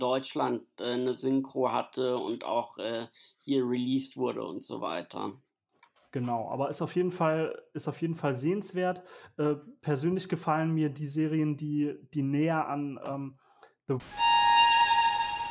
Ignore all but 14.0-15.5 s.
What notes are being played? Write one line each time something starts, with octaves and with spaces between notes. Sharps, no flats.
G#5 A#5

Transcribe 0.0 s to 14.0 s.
Deutschland äh, eine Synchro hatte und auch äh, hier released wurde und so weiter. Genau, aber ist auf jeden Fall, ist auf jeden Fall sehenswert. Äh, persönlich gefallen mir die Serien, die, die näher an ähm, The